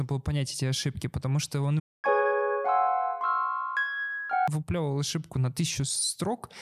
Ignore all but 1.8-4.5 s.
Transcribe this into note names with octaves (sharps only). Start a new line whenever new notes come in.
G#4 B4 C#5 G#5 C#6 G#6
F5 F#5 G#5 C6 E6
C6 C#6 E6 F6
G#6
F#5 G5 F6